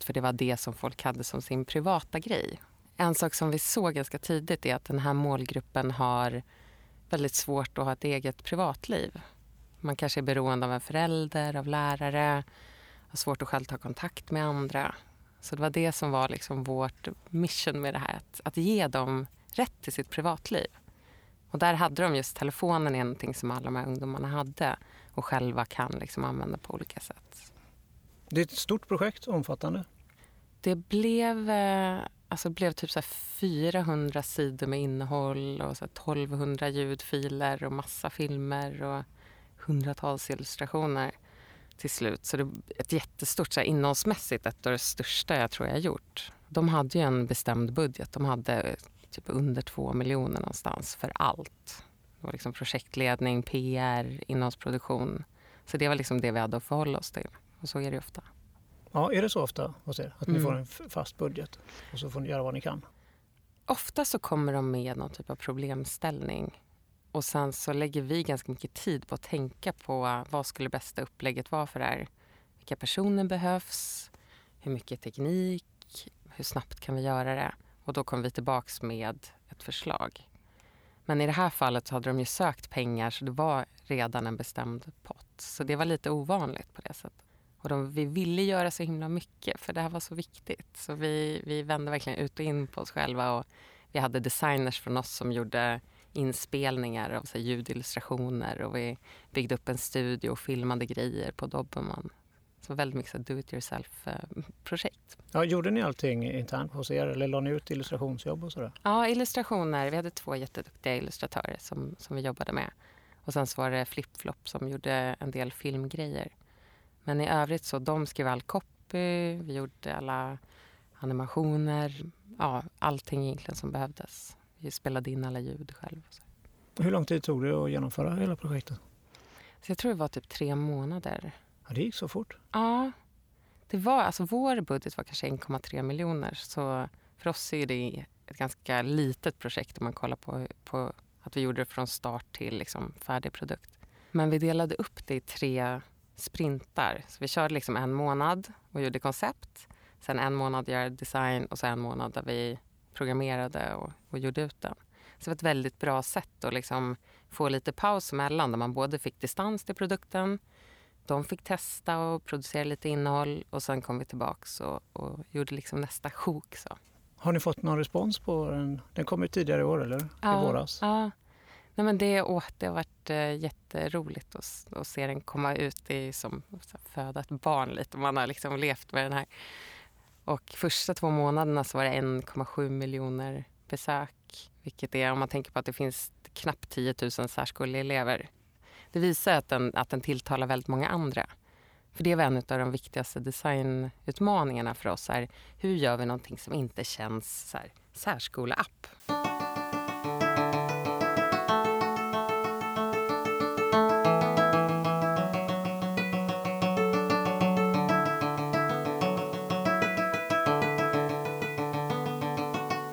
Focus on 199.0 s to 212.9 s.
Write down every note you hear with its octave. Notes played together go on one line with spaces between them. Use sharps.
D4
F#4
D4
D4
D4
F#4
D3
E4
D3
D3
B4
D3
E4
E4
F#4
A3
A4
F#4
A4
A3
A4
F#4
A4
A3
A4
D4
A4
D4
A4
A3
E4
E3
B3
E4
E3
E3
E3
E4
F#3
F#3
F#3
F#3
F#3
B4
F#3
F#3
F#3
F#3
A4
D4
D4
F#3
F#3
A4
D3
E4
E4
D3
D3
E4
B3
D3
F#3
F#3
F#3
F#3
E4
B4
E4
B4
E4
D3
B4
E4
D3
D3
B4
B4
D3
D3
B3
B3
D3
D3
F#4
F#4